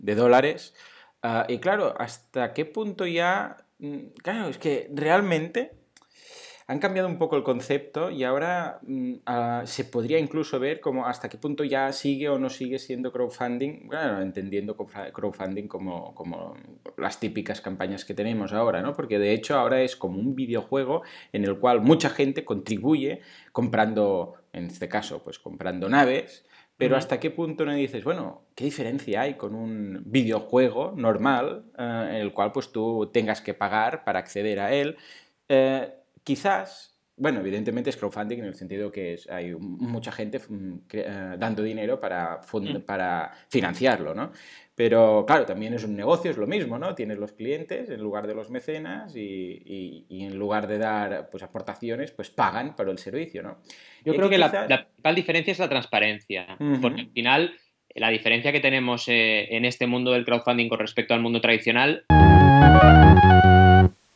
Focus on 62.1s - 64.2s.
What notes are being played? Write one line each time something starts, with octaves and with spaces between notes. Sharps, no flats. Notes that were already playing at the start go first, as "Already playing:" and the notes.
Already playing: D#2 G#5
F#2
C#3
D#2 F#5
C#5
D#2 D#5
F5
F#5
F#2 G#5
G#5
F#2
F#5
F#2